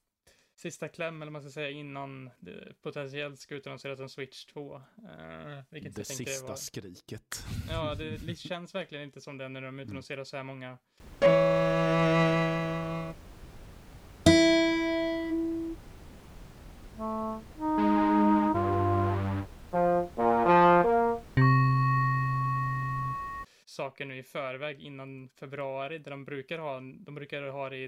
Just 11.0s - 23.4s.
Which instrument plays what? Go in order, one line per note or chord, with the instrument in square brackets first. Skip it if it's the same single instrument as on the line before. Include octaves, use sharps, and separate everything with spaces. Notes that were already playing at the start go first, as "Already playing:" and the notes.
[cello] E3 [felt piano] C#5
[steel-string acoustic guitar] E4
[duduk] A3
D#4
[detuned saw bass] G#3
[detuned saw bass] G2 [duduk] F4
[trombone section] F3
A#2
F3
A#3
[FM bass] C3 [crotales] C#6 A#6